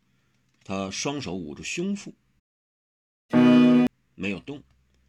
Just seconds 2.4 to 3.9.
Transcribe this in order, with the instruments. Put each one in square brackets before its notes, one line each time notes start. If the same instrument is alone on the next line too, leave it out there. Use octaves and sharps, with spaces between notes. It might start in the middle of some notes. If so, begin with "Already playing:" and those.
[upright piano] B2 D#3 [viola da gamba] B3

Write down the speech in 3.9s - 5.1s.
没有动，